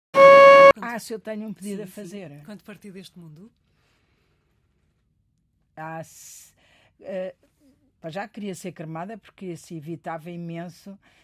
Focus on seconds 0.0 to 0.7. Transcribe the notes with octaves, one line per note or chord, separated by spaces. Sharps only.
C#5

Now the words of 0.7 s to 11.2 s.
Quando... Ah, se eu tenho um pedido sim, a fazer. Sim. Quando partir deste mundo? Ah, se, uh, já queria ser cremada porque se evitava imenso